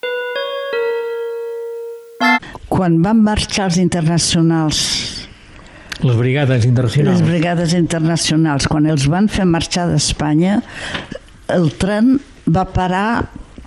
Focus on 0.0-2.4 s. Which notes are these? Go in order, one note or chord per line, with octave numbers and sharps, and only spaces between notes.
B4
C#5
A#4
B3 F5 A5 E6 A6 C7